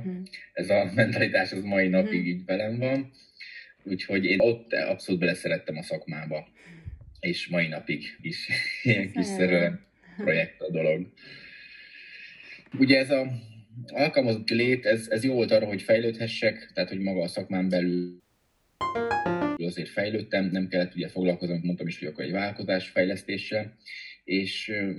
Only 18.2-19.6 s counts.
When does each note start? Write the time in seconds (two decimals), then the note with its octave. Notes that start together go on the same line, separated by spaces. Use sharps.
18.81 C6
18.95 A#3
19.11 G#5
19.26 F3
19.41 D4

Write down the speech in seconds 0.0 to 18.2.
Hmm. Ez a mentalitás az mai napig hmm. így velem van. Úgyhogy én ott abszolút beleszerettem a szakmába. És mai napig is ilyen kis szerelem projekt a dolog. Ugye ez a alkalmazott lét, ez, ez jó volt arra, hogy fejlődhessek, tehát hogy maga a szakmán belül